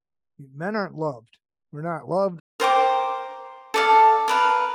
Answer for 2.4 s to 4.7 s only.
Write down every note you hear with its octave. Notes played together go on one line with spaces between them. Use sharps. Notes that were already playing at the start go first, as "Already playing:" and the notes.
A#4 C5 G5 D6
A4 D5 F5
A#4 B4 F5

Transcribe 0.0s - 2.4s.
Men aren't loved. We're not loved.